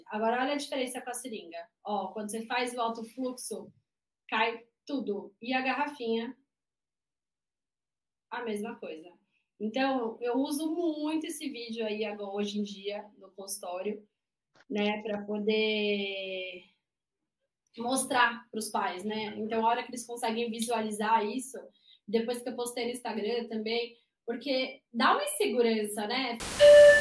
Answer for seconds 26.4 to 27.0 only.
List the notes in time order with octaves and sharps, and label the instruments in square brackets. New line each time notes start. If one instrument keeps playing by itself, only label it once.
[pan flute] D5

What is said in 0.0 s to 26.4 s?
Agora, olha a diferença com a seringa. Ó, quando você faz o alto fluxo, cai tudo. E a garrafinha, a mesma coisa. Então, eu uso muito esse vídeo aí agora, hoje em dia no consultório, né, para poder mostrar para os pais, né? Então, a hora que eles conseguem visualizar isso, depois que eu postei no Instagram também, porque dá uma insegurança, né?